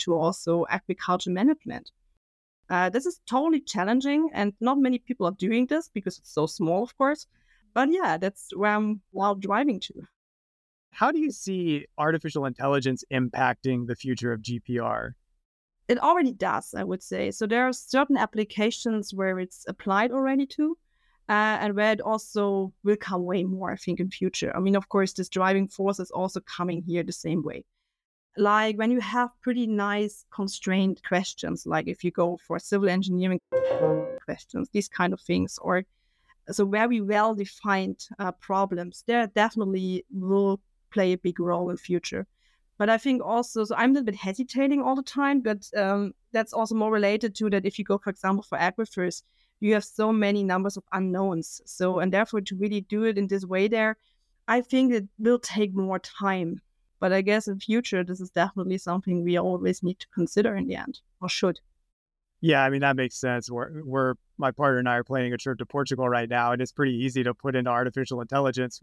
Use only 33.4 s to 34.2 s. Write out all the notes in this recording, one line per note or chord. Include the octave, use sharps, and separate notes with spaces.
C5
C#5
D#3 C5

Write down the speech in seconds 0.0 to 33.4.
to also agriculture management. Uh, this is totally challenging, and not many people are doing this because it's so small, of course. But yeah, that's where I'm while driving to. How do you see artificial intelligence impacting the future of GPR? It already does, I would say. So there are certain applications where it's applied already to, uh, and where it also will come way more, I think, in future. I mean, of course, this driving force is also coming here the same way like when you have pretty nice constrained questions, like if you go for civil engineering